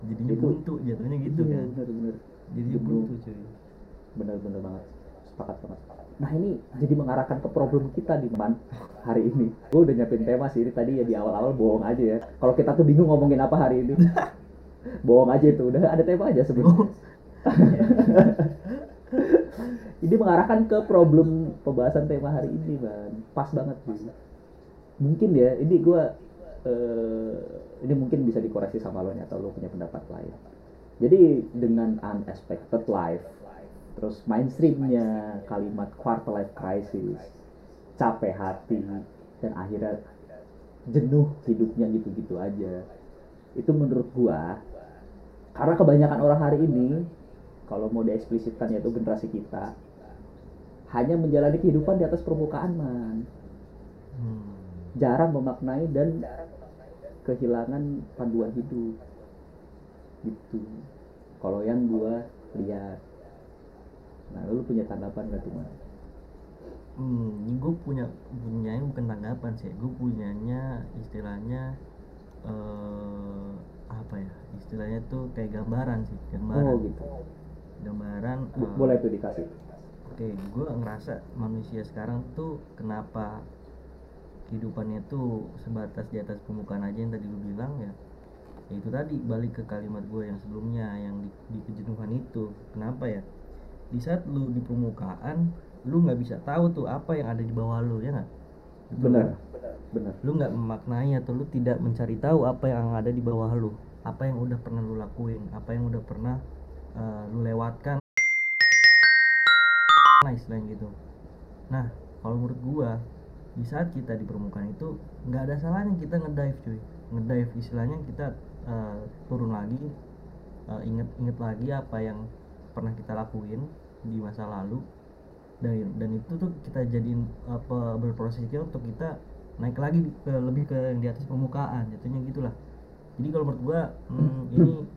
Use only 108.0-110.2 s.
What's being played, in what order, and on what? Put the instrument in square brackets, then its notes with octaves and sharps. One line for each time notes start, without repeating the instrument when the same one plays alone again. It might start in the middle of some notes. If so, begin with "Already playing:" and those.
[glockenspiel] C7
A#6
C7
A#6
G6
F6
D#6
D6
C6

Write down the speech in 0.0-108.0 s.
jadinya itu- buntu jatuhnya gitu iya, kan? bener bener jadinya Buntu. buntu cuy. Bener-bener banget. Sepakat banget nah ini jadi mengarahkan ke problem kita di man hari ini. Gue udah nyiapin tema sih ini tadi ya di awal-awal bohong aja ya. Kalau kita tuh bingung ngomongin apa hari ini. Bohong aja itu udah ada tema aja sebenarnya. Ini mengarahkan ke problem pembahasan tema hari ini man pas banget sih mungkin ya ini gue eh, ini mungkin bisa dikoreksi sama lo nih atau lo punya pendapat lain jadi dengan unexpected life terus mainstreamnya kalimat quarter life crisis capek hati dan akhirnya jenuh hidupnya gitu-gitu aja itu menurut gua karena kebanyakan orang hari ini kalau mau dieksplisitkan yaitu generasi kita hanya menjalani kehidupan di atas permukaan man hmm. Jarang memaknai dan kehilangan panduan hidup gitu kalau yang gua lihat nah lu punya tanggapan gak tuh? Hmm, ini gue punya punyanya bukan tanggapan sih, gue punyanya istilahnya eh apa ya? Istilahnya tuh kayak gambaran sih, gambaran. oh gitu Gambaran. Eh, boleh tuh dikasih Oke, gue ngerasa manusia sekarang tuh kenapa kehidupannya tuh sebatas di atas permukaan aja yang tadi lu bilang ya. Ya itu tadi balik ke kalimat gue yang sebelumnya yang di, di kejenuhan itu. Kenapa ya? Di saat lu di permukaan, lu nggak bisa tahu tuh apa yang ada di bawah lu ya nggak? Betul benar benar Lu nggak memaknai atau lu tidak mencari tahu apa yang ada di bawah lu, apa yang udah pernah lu lakuin, apa yang udah pernah eh, lu lewatkan